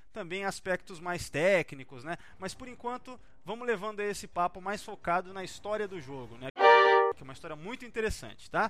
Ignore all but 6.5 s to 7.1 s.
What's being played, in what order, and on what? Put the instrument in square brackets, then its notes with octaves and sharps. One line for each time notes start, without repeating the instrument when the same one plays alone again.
[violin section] G4 A#4 D5